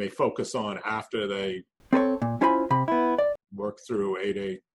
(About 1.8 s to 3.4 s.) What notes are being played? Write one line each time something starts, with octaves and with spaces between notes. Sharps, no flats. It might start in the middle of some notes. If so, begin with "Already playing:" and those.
C4 A4 B4 C#5
A#2
C#4 E4 F4 C5 G#5 B5
C3 B5
B3 E4
D5